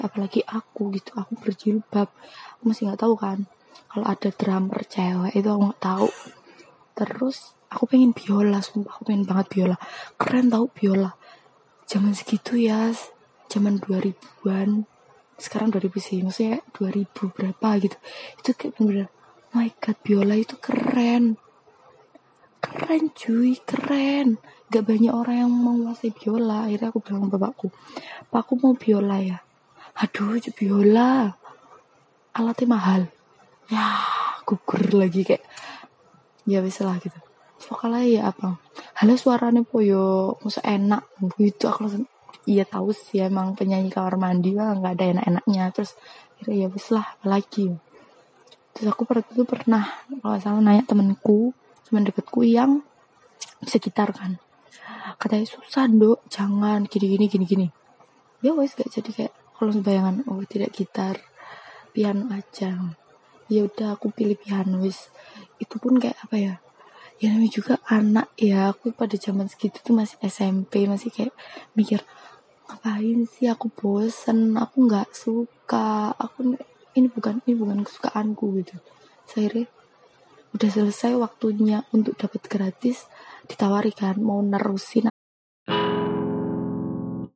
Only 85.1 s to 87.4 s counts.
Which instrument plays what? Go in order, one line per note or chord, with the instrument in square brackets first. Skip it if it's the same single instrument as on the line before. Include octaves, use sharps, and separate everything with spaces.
[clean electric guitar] C2 F2 A2 G#4 B5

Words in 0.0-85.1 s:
apalagi aku gitu aku berjilbab. Aku masih nggak tahu kan kalau ada drummer cewek itu aku nggak tahu. Terus aku pengen biola sumpah aku pengen banget biola. Keren tau biola. Zaman segitu ya zaman 2000-an sekarang 2000 sih maksudnya 2000 berapa gitu. Itu kayak bener-bener oh my god biola itu keren. Keren cuy keren. Gak banyak orang yang menguasai biola. Akhirnya aku bilang sama bapakku pak aku mau biola ya? Aduh biola alatnya mahal. Ya gugur lagi kayak ya wis lah gitu. Vokalnya ya apa? Halo suaranya poyo masa enak? Gitu aku langsung iya tahu sih emang penyanyi kamar mandi lah nggak ada enak-enaknya. Terus ya wis lah apalagi terus aku pernah itu pernah kalau salah nanya temenku teman deketku yang bisa gitar kan. Katanya susah dok jangan gini gini gini gini. Ya wes gak jadi kayak kalau bayangan oh tidak gitar piano aja. Ya udah aku pilih piano wes. Itu pun kayak apa ya ya namanya juga anak ya. Aku pada zaman segitu tuh masih SMP masih kayak mikir ngapain sih aku bosen? Aku nggak suka aku ini bukan ini bukan kesukaanku gitu. Saya udah selesai waktunya untuk dapat gratis ditawari kan mau nerusin